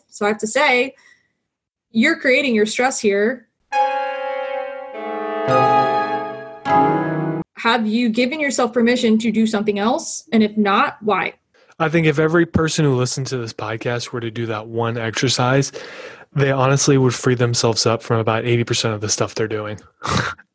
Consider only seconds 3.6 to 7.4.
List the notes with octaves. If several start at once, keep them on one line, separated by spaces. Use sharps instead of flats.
C4 C#4 C5 G#5
G#2 A3
C3 G#5 D#6
D#3 E3 F#3 C#4 E4 G#4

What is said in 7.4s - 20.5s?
Have you given yourself permission to do something else? And if not why I think if every person who listens to this podcast were to do that one exercise, they honestly would free themselves up from about 80% of the stuff they're doing.